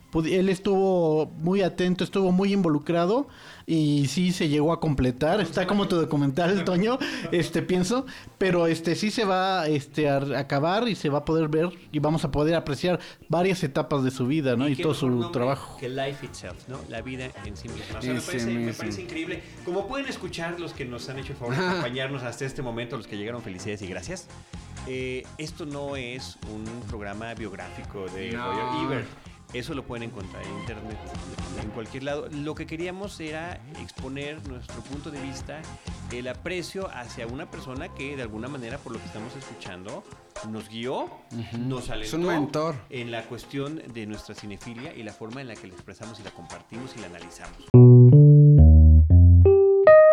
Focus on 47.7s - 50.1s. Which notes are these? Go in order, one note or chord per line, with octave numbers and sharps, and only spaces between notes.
B2
D3
D#2
F2
G4
D#5